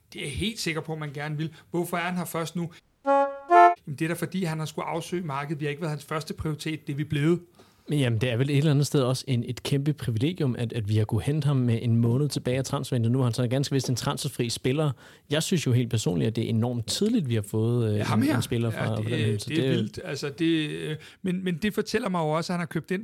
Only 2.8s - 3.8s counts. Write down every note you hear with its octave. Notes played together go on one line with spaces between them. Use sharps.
C#4
F4 A4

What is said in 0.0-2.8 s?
Det er jeg helt sikker på, at man gerne vil. Hvorfor er han her først nu?